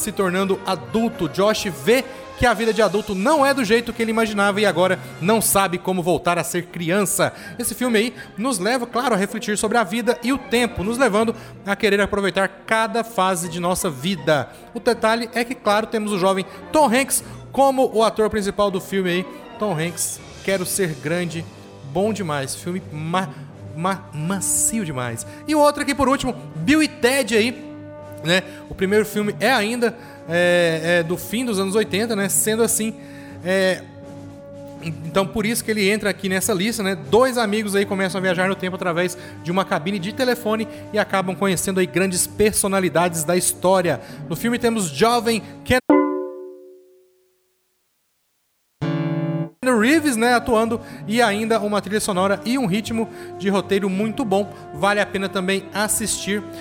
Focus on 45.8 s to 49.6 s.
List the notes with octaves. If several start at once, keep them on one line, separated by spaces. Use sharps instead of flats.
D4 F#4 C5
D3 E3 C#4 D4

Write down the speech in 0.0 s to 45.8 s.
se tornando adulto. Josh vê que a vida de adulto não é do jeito que ele imaginava e agora não sabe como voltar a ser criança. Esse filme aí nos leva, claro, a refletir sobre a vida e o tempo, nos levando a querer aproveitar cada fase de nossa vida. O detalhe é que, claro, temos o jovem Tom Hanks como o ator principal do filme aí. Tom Hanks, quero ser grande, bom demais. Filme ma ma macio demais. E o outro aqui por último, Bill e Ted aí, né? O primeiro filme é ainda é, é do fim dos anos 80, né? Sendo assim, é, então por isso que ele entra aqui nessa lista, né? Dois amigos aí começam a viajar no tempo através de uma cabine de telefone e acabam conhecendo aí grandes personalidades da história. No filme temos jovem Ken